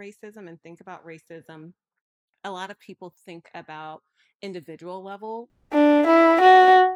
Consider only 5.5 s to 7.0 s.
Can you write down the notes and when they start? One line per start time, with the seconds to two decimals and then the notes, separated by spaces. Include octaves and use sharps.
5.73 D4
6.07 E4
6.41 F#4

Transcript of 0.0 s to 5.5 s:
racism and think about racism, a lot of people think about individual level